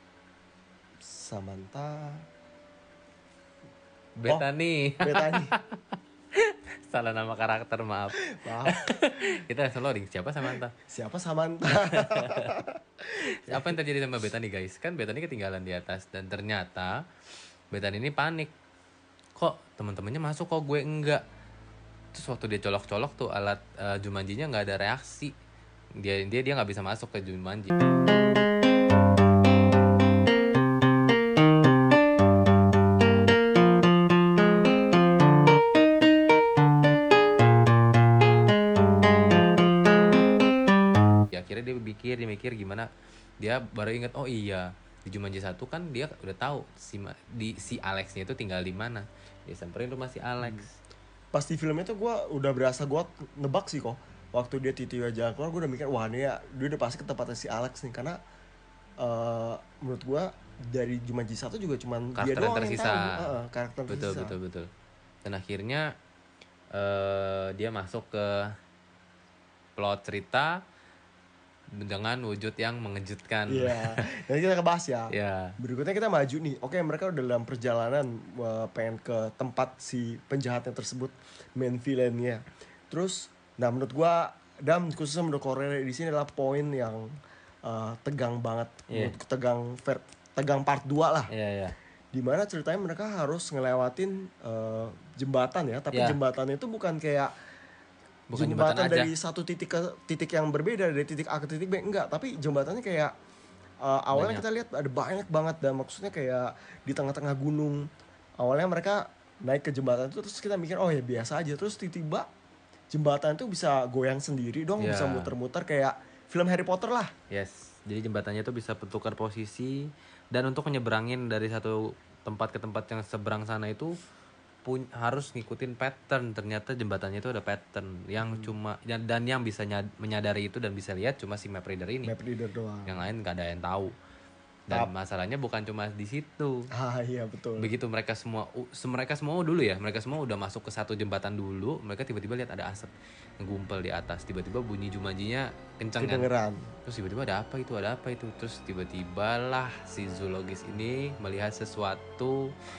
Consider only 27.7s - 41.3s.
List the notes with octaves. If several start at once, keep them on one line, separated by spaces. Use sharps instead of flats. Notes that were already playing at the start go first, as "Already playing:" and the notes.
Already playing: F3
C3
G#3
G#3
C4
G2
G2
C4
G2
C4
A#3
C3
C3
A#3
D#3
C3
D4
G2
G2
G2
A#3
A#3
F3
F3
F3
G#3
C4
F3
D3
A#4
D#4
D#4
A#4
D3
D4
G#4
A#2
A#2
A#2
G#4
G#3
G2
G#3
F3
F3
G#3
C4
C4
G3
G#2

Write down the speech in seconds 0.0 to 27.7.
Samantha Bethany. Bethany Salah nama karakter, maaf. maaf Kita langsung loading. Siapa Samantha? siapa Samantha Apa yang terjadi sama Bethany, guys? Kan Bethany ketinggalan di atas dan ternyata Bethany ini panik. Kok teman-temannya masuk kok gue enggak? Terus waktu dia colok-colok tuh alat eh, Jumanji-nya nggak ada reaksi. Dia dia dia nggak bisa masuk ke Jumanji.